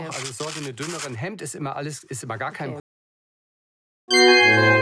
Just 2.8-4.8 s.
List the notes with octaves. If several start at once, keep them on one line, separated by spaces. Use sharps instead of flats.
B3 F#4 G6 C7
G#5
A2
C5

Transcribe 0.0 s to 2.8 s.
Also es sollte eine dünnere Hemd ist immer alles ist immer gar kein okay.